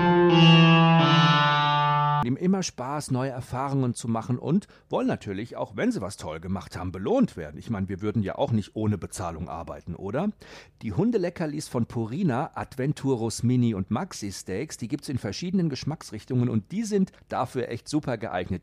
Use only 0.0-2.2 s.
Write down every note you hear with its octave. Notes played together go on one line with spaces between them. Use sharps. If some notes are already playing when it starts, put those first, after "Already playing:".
Already playing: F3
E3
D3